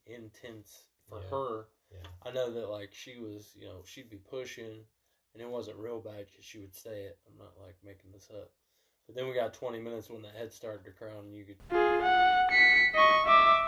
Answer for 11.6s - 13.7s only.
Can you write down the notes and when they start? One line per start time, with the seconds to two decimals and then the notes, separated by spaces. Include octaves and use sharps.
11.71 F4 G#4
12.03 F#5
12.52 B6 C#7
12.95 D#5 C#6
13.27 E5 D6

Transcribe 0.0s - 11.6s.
intense for Yeah. her. Yeah. I know that like she was, you know, she'd be pushing, and it wasn't real bad because she would say it. I'm not like making this up. But then we got 20 minutes when the head started to crown, and you could